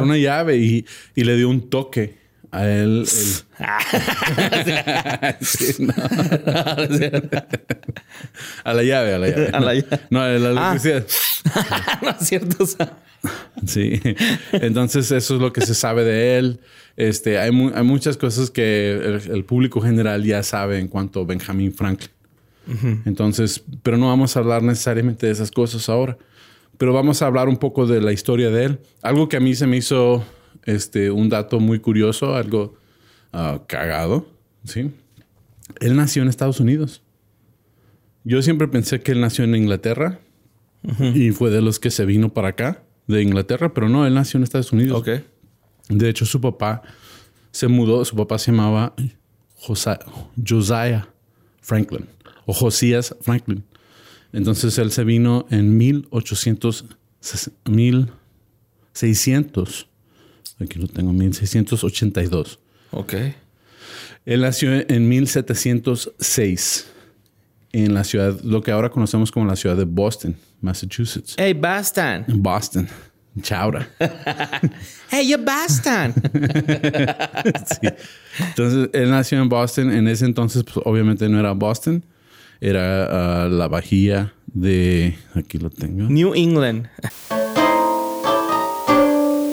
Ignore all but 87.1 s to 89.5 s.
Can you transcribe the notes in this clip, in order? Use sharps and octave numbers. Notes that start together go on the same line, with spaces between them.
A3 C#5
C4 D#4 E4 C5 D#5
E4 G4 A4 C#5
D#5 A#5
C4 D4 G4 C#5